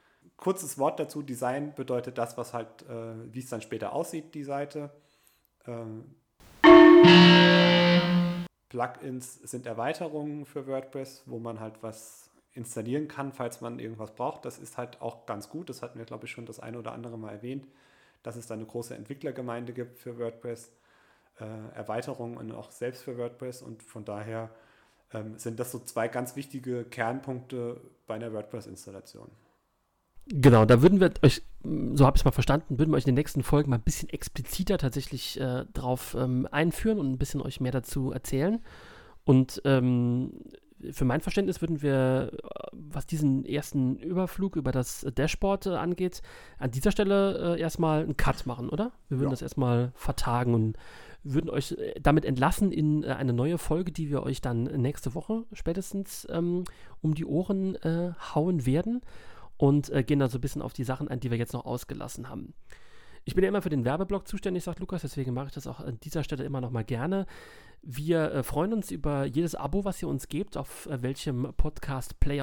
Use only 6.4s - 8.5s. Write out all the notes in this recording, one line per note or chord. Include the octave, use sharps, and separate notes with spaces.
D#4 F4 E5
F3 A#5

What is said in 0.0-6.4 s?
Kurzes Wort dazu: Design bedeutet das, was halt, äh, wie es dann später aussieht, die Seite. Ähm,